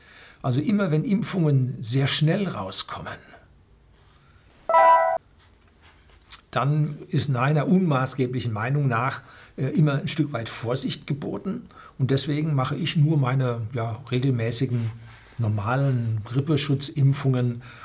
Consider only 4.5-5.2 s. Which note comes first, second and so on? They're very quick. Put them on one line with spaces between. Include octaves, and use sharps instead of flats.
E5 B5 G5 F#5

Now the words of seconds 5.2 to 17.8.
dann ist meiner unmaßgeblichen Meinung nach äh, immer ein Stück weit Vorsicht geboten. Und deswegen mache ich nur meine ja, regelmäßigen normalen Grippeschutzimpfungen